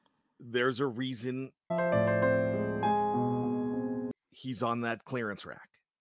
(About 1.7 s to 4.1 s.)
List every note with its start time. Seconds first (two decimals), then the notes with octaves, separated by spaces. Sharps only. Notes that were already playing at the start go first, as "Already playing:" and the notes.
Already playing: F3 E5
1.78 C5
1.92 A2 D5
2.07 C5
2.22 C4 C5
2.54 G#3
2.83 G#3 G#5
3.14 B2
3.43 B2
3.73 C4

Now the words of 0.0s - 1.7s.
there's a reason